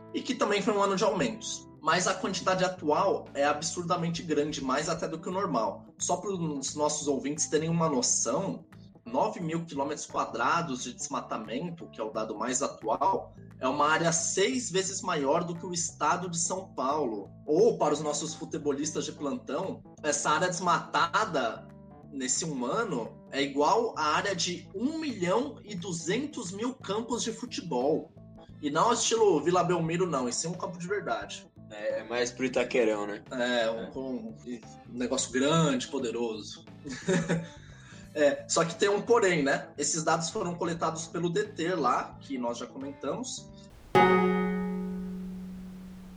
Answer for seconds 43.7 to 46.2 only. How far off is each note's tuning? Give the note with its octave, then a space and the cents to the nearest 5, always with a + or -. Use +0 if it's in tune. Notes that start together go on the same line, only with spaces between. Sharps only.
F#3 +0 G#4 +5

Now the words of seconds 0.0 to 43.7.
E que também foi um ano de aumentos mas a quantidade atual é absurdamente grande, mais até do que o normal. Só para os nossos ouvintes terem uma noção, 9 mil quilômetros quadrados de desmatamento, que é o dado mais atual, é uma área seis vezes maior do que o estado de São Paulo. Ou, para os nossos futebolistas de plantão, essa área desmatada nesse um ano é igual à área de 1 milhão e 200 mil campos de futebol. E não estilo Vila Belmiro, não, esse é um campo de verdade. É, é mais pro Itaquerão, né? É, um, um, um negócio grande, poderoso. é, só que tem um porém, né? Esses dados foram coletados pelo DETER lá, que nós já comentamos,